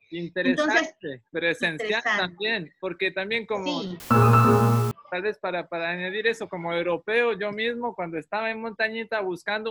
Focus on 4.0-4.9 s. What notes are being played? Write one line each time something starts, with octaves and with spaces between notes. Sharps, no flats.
A#2 G#3 E6
D#6
E6
A#2 G#3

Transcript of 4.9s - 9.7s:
tal vez para, para añadir eso, como europeo, yo mismo cuando estaba en Montañita buscando